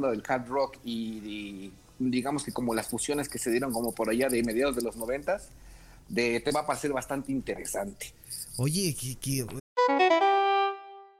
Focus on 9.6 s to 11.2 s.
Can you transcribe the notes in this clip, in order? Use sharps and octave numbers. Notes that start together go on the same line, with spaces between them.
B4
C#4
F#4
E4
G4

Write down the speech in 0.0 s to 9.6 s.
onda del hard rock y, digamos que como las fusiones que se dieron como por allá de mediados de los noventas, de, te va a parecer bastante interesante. Oye, que,